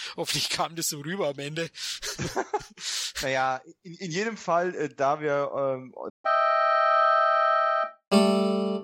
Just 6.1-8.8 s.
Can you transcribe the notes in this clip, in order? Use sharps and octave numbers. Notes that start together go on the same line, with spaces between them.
D#5 E5 G5
G3 A3 A4